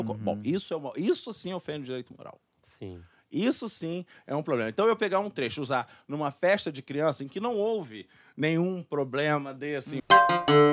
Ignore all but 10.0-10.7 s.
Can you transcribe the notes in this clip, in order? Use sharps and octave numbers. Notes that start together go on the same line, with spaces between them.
G3 F5 C6 G6
F3
D3 A4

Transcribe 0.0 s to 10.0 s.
ao Uhum. Bom, isso é uma, isso sim ofende o direito moral. Sim. Isso sim é um problema. Então, eu pegar um trecho, usar numa festa de criança em que não houve nenhum problema desse Uhum.